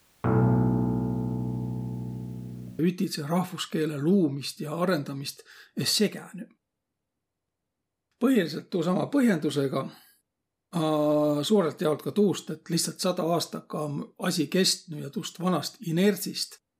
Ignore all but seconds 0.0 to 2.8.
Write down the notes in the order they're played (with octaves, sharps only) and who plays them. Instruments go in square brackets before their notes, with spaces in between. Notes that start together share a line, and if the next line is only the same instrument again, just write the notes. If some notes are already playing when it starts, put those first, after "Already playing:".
[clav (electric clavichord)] B1 A2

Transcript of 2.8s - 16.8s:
ütidse rahvuskeele luumist ja arõndamist es segänüq. põhilidsõlt tuusama põhjendusõga, a suurõlt jaolt ka tuust, et lihtsält sada aastaka om asi kestnüq ja tuust vanast inertsist,